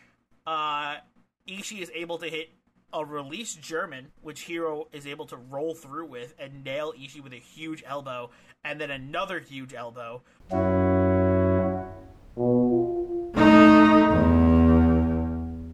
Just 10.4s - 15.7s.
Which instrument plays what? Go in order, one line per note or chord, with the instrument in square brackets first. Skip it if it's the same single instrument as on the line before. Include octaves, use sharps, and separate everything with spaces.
[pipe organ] F#2 C#4 E4 F#4
[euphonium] B2
F4
[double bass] A3 D#4
E2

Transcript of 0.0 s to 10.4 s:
uh, Ishii is able to hit a release German, which Hero is able to roll through with and nail Ishii with a huge elbow, and then another huge elbow.